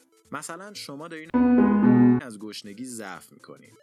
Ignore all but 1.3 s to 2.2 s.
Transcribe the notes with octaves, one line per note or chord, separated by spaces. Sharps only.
B3
G#3
B2